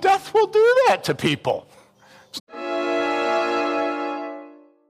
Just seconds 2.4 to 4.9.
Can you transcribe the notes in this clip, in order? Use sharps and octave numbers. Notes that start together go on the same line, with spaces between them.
D4 F4 A#4 C#5 E5 G#5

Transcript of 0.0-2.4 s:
death will do that to people. There's